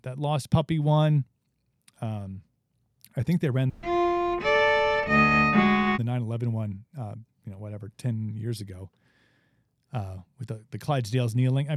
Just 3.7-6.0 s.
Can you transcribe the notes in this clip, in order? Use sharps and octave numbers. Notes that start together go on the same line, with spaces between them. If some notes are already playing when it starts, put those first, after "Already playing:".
F4
A4 D5
D2 D#5
G#3 F#4